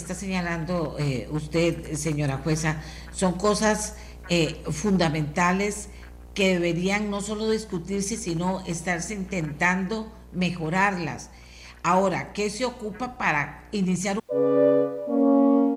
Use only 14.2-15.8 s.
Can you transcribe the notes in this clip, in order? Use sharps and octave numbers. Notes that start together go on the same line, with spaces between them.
C#3 B4 D5
A#3 C#4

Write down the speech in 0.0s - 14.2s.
está señalando eh, usted, señora jueza, son cosas fundamentales que deberían no solo discutirse, sino estarse intentando mejorarlas. Ahora, ¿qué se ocupa para iniciar